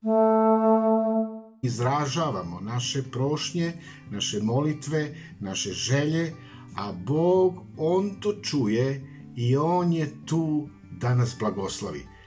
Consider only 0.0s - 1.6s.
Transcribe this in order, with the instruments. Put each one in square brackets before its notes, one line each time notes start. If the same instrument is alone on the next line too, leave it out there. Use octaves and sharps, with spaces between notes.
[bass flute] A3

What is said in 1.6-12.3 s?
izražavamo naše prošnje, naše molitve, naše želje, a Bog, On to čuje i On je tu da nas blagoslovi